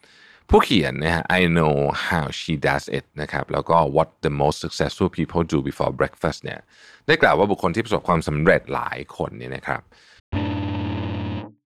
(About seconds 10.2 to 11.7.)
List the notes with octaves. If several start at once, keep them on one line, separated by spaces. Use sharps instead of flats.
F#2 A2 D4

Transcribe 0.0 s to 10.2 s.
ผู้เขียนนะฮะ I know how she does it นะครับแล้วก็ what the most successful people do before breakfast เนี่ย ได้กล่าวว่าบุคคลที่ประสบความสำเร็จหลายคนเนี่ยนะครับ